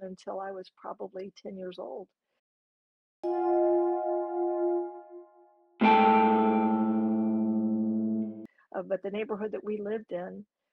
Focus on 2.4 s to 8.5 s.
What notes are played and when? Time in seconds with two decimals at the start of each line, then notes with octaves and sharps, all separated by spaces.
3.24 F4 D#5 F#5 G#5
5.81 A2 G#3 B3 A4 G5 A5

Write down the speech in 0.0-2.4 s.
until i was probably 10 years old